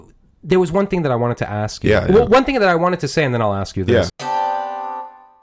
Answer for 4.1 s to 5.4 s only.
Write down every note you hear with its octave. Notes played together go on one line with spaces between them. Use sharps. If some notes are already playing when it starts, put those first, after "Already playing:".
B3 C4 D4 G4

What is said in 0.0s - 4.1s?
there was one thing that I wanted to ask you. Yeah, Well, one thing that I wanted to say, and then I'll ask you this.